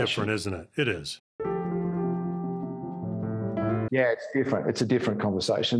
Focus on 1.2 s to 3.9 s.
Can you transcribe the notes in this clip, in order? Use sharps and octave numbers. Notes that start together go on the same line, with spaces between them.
A4
F3 G4
F3
F4
F3
F4
G4
C3
F3
C3
C3
F3
A2
A2
G3
E4
A2
F4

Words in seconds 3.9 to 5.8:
Yeah, it's different. It's a different conversation.